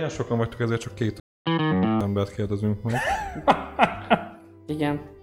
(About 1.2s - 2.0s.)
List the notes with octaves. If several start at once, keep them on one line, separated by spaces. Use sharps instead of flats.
E3
D#3
F#2
A2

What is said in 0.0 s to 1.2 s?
ilyen sokan vagytok, ezért csak két